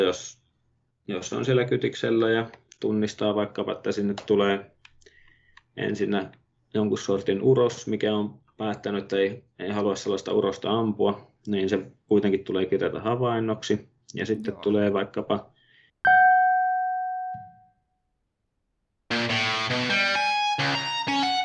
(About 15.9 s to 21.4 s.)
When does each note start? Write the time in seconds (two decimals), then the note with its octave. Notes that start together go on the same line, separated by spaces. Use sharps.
16.05 F#5 G6
19.11 A#2
19.30 A2
19.70 B2
19.90 G3
20.16 G#5
20.59 C#2
20.75 A#5
21.08 C#4
21.23 F#5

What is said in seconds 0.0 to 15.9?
jos, jos on siellä kytiksellä ja tunnistaa vaikkapa, että sinne tulee ensinnä jonkun sortin uros, mikä on päättänyt, että ei, ei halua sellaista urosta ampua, niin se kuitenkin tulee kirjata havainnoksi. Ja sitten Joo. tulee vaikkapa